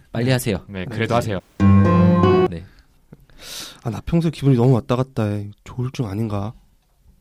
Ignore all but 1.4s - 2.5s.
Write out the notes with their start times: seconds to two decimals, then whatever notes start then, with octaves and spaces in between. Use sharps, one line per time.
1.60 G2
1.85 F3
2.23 F#4